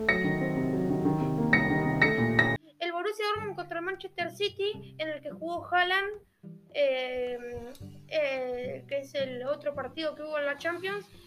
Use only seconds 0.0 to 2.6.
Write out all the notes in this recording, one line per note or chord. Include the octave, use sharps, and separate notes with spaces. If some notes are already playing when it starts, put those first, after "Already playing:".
Already playing: A3
F#3 A#6 C#7
D#3
C4
C3
F#3
D#3
D#3
C3
A#3
C2 A#6 C#7
D#3
C3
A3 A#6 C#7
A#2
A#6